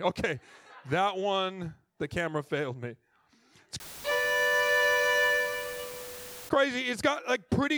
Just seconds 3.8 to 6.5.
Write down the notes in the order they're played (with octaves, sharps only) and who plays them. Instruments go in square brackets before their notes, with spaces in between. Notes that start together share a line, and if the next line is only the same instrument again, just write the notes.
[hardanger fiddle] B4 D5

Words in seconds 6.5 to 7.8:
crazy. It's got like pretty